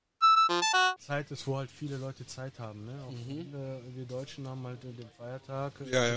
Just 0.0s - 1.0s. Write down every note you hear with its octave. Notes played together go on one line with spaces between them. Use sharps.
E6
E6
F3
A5
F#4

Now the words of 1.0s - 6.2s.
Zeit ist, wo halt viele Leute Zeit haben. Ne? Auch viele, wir Deutschen haben halt den Feiertag Ja, ja.